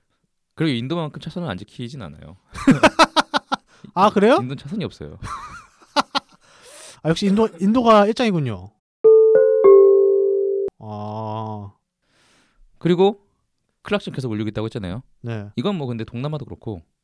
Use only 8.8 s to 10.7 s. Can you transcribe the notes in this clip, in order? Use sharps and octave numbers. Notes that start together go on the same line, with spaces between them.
A4
C5
G4